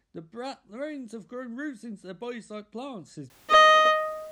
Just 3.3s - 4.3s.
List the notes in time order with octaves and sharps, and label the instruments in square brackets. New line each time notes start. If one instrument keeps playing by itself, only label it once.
[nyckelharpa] D#5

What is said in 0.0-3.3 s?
The brat brains have grown roots into their bodies like plants, says